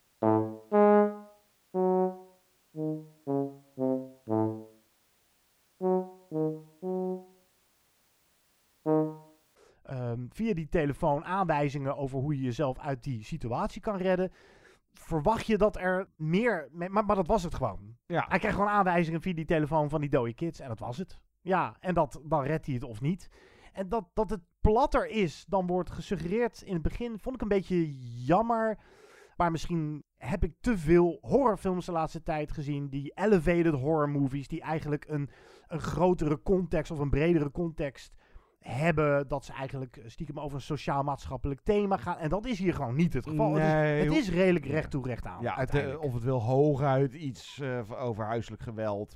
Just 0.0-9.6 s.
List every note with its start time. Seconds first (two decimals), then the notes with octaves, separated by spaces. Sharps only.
0.22 A2
0.73 G#3
1.75 F#3
2.76 D#3
3.27 C#3
3.78 C3
4.29 A2
5.81 F#3
6.32 D#3
6.83 F#3
8.86 D#3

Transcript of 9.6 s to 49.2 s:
um, via die telefoon aanwijzingen over hoe je jezelf uit die situatie kan redden. Verwacht je dat er meer. Maar, maar dat was het gewoon. Ja. Hij krijgt gewoon aanwijzingen via die telefoon van die dode kids. En dat was het. Ja, en dat, dan redt hij het of niet. En dat, dat het platter is dan wordt gesuggereerd in het begin, vond ik een beetje jammer. Maar misschien heb ik te veel horrorfilms de laatste tijd gezien. Die elevated horror movies. Die eigenlijk een, een grotere context of een bredere context hebben. Dat ze eigenlijk stiekem over een sociaal-maatschappelijk thema gaan. En dat is hier gewoon niet het geval. Nee, het, is, het is redelijk recht toe recht aan. Ja, het, uh, of het wil hooguit iets uh, over huiselijk geweld.